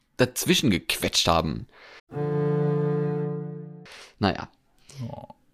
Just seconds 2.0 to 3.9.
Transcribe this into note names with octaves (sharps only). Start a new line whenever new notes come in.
D3 F3